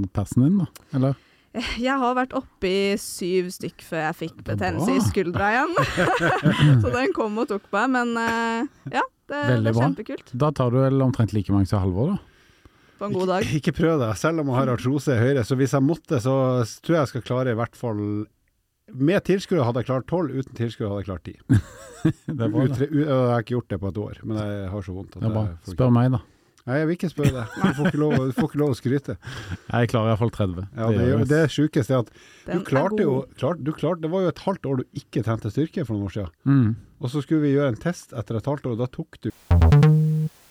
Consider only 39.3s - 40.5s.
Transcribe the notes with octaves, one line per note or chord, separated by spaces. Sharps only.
F2
E2
D3
D#3